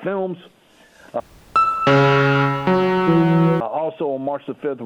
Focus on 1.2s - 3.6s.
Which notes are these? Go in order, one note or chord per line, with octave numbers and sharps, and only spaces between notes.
E6
C#3 C#4
F#3
E3